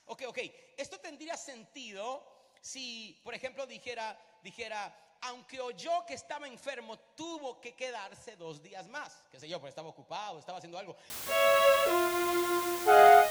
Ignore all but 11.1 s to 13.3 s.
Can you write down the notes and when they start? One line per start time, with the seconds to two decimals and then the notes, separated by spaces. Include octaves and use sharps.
11.29 C#5 E5
11.89 F4
12.88 G#4 D#5 F5 F#5